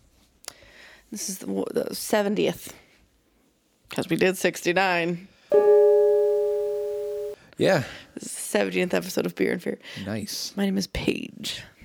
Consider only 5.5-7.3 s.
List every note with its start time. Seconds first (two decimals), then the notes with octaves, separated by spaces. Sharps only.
5.52 G#4 D5